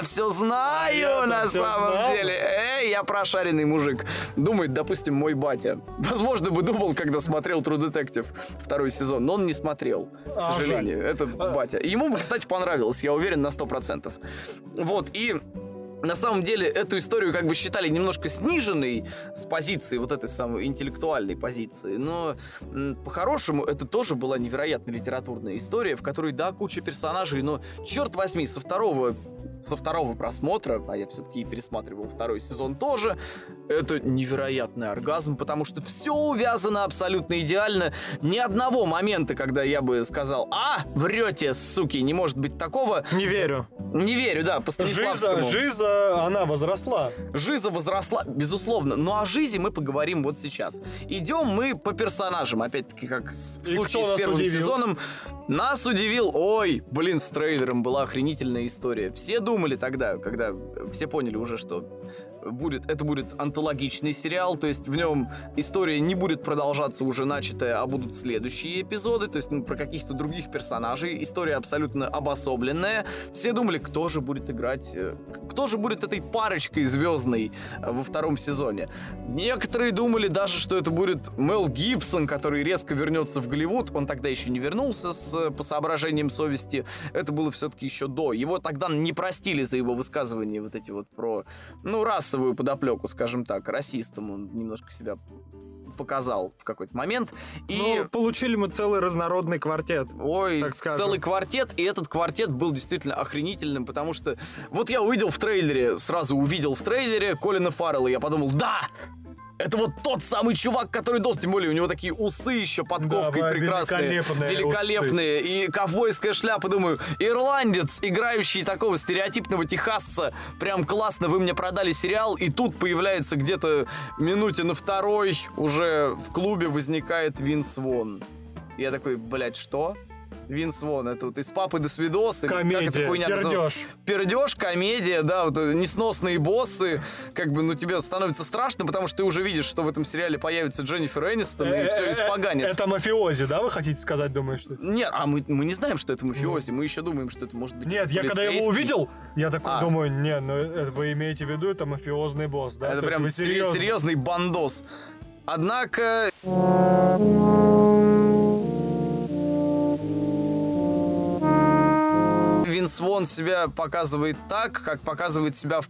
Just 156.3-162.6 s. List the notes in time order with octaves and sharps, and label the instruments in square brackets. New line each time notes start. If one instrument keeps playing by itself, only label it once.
[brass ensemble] D2 D3 F3 F#3
F2 D3 F3 G#3
F2 D3 F3
D#2 D3 F3 A#3
F2 D3 F3 D4
G#1 G#2 D#3 D4
G#1 F#2 F3
D2 D3 F3 D#4
G#1 G#2 F3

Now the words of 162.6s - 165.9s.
Винс Вон себя показывает так, как показывает себя в